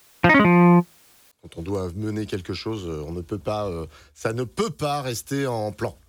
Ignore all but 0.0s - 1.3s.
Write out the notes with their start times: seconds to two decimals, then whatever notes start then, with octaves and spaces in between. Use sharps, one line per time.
0.24 F3
0.29 D#4
0.34 C#4
0.39 G#3
0.44 F3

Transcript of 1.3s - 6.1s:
Quand on doit mener quelque chose, on ne peut pas. ça ne peut pas rester en plan.